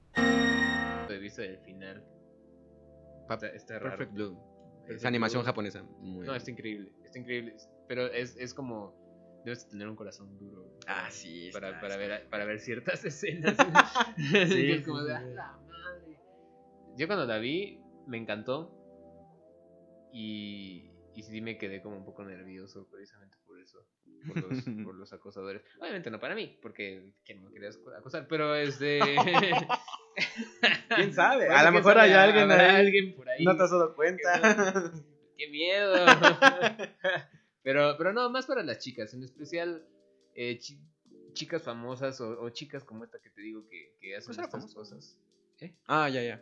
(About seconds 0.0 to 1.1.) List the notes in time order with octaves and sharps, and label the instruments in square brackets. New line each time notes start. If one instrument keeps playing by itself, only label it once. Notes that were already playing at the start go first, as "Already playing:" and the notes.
[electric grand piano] E2 A#3 C4 [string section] A#6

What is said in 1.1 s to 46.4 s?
de vista del final. Pa- Está, está raro. Perfect Blue. Es animación Blue. japonesa. Muy No, está increíble, está increíble. Pero es, es como. Debes tener un corazón duro. Ah, sí. Para, está- para, está- ver, para ver ciertas escenas. Sí, Que es como de, sí. "A la madre". Yo cuando la vi, me encantó. Y, y sí me quedé como un poco nervioso precisamente por eso. Por los, por los acosadores. Obviamente no para mí, porque ¿quién me quería acosar? Pero este. ¿Quién sabe? a lo mejor hay alguien, alguien por ahí. No te has dado cuenta. ¡Qué miedo! pero, pero no, más para las chicas, en especial eh, chicas famosas o, chicas como esta que te digo que, que hacen pues estas cosas. ¿Eh? Ah, ya, ya.